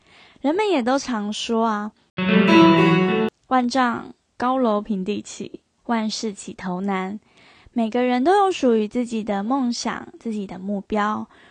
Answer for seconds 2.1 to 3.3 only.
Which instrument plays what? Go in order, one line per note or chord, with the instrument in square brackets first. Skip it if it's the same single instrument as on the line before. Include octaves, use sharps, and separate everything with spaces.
[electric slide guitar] F#3
A3
G3
[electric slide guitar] F#3 [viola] E4
[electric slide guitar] E3
[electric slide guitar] F#3 [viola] F#4
[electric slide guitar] A3